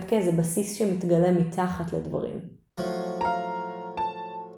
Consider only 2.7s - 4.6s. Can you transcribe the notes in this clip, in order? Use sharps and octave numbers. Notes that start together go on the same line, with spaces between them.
A2 F3 F#3
F5 A#5
A5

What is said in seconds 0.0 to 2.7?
כאיזה בסיס שמתגלה מתחת לדברים,